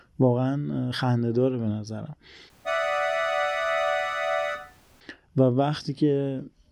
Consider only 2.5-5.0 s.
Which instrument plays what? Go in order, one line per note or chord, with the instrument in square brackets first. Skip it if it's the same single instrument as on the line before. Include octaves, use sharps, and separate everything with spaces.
[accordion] D5 E5 F#5 D#6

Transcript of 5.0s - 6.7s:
و وقتی که